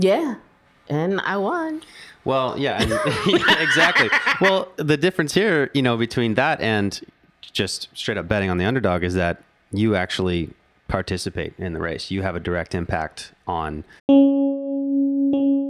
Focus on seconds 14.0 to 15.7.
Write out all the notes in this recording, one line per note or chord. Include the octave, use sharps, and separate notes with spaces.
C#4
C#4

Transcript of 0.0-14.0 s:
Yeah. And I won. Well, yeah, and, yeah, exactly. Well, the difference here, you know, between that and just straight up betting on the underdog is that you actually participate in the race. You have a direct impact on,